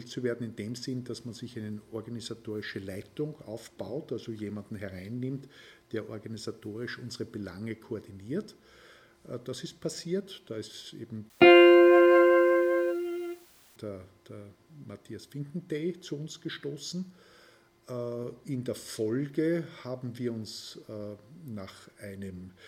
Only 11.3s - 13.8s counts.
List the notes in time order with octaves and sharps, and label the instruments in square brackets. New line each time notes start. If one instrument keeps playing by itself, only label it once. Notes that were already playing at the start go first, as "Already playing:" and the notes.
[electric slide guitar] F4 [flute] C5